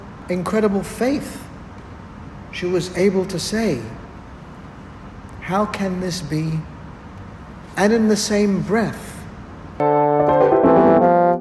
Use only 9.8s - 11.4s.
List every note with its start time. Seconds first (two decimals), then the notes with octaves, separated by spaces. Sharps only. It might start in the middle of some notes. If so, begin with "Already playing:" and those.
Already playing: D3 A4 C5
10.20 D5
10.28 A4 C5
10.41 G4 B4
10.52 E4 G4
10.63 E3 A3 C4
10.76 G3 B3
10.87 G3 B3
11.00 F3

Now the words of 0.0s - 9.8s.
incredible faith, she was able to say, How can this be? And in the same breath,